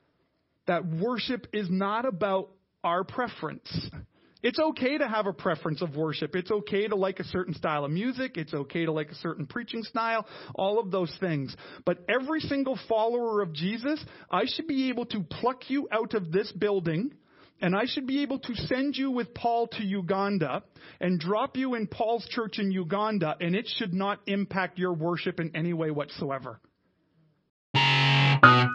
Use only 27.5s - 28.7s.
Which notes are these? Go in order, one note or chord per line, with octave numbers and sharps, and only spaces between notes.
C#3 A#5
B2 D#6 F#6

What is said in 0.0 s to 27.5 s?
that worship is not about our preference. It's okay to have a preference of worship. It's okay to like a certain style of music. It's okay to like a certain preaching style. All of those things. But every single follower of Jesus, I should be able to pluck you out of this building and I should be able to send you with Paul to Uganda and drop you in Paul's church in Uganda and it should not impact your worship in any way whatsoever.